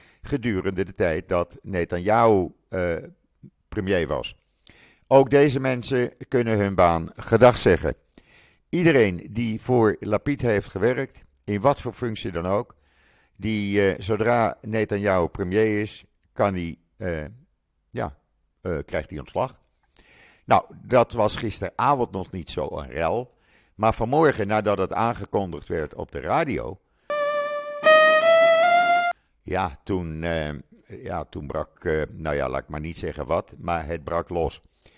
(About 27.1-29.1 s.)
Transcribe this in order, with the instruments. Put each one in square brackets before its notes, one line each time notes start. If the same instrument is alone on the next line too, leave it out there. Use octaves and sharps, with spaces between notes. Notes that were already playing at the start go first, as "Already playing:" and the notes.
Already playing: [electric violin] D5
D#5
E5
F5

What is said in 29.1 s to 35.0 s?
ja, toen, ja, toen brak, nou ja, laat ik maar niet zeggen wat, maar het brak los.